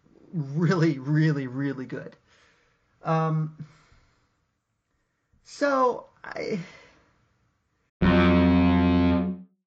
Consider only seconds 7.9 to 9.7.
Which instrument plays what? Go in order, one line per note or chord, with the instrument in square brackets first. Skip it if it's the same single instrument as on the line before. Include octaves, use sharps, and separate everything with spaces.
[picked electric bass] F2 [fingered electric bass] F#3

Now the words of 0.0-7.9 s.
really, really, really good. Um, so I,